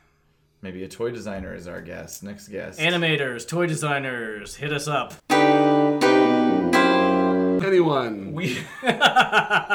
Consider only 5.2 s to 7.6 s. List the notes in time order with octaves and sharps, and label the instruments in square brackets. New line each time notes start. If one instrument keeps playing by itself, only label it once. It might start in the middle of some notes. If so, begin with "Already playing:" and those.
[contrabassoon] D3 [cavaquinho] D#4 G4 B4
[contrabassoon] C3 [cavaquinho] D#4 G4 B4
[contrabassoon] B2
F#2
F2
[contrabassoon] F#2 [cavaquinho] E4 G4 C5 F5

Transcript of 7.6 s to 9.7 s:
Anyone? we